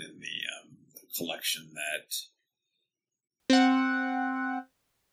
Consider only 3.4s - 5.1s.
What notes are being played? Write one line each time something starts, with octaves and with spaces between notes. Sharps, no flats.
C4 F#5